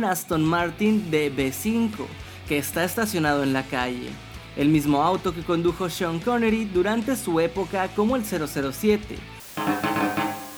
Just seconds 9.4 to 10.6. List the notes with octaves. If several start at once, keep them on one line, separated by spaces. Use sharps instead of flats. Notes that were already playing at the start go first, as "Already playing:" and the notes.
G#2
G2
G#2
G#2
G2
G#2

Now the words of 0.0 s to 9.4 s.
Aston Martin de B5 que está estacionado en la calle. El mismo auto que condujo Sean Connery durante su época como el 007,